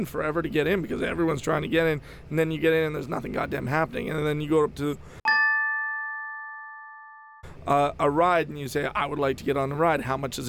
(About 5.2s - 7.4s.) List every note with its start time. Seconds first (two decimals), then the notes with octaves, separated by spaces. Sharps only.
5.25 A5 D6 A6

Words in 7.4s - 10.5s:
uh, a ride and you say I would like to get on the ride how much is